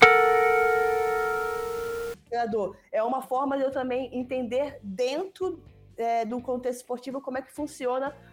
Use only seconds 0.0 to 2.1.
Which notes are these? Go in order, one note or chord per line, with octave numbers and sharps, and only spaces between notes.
A4 A#4 F#5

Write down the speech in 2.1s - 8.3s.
Treinador. É uma forma de eu também entender dentro é, do contexto esportivo como é que funciona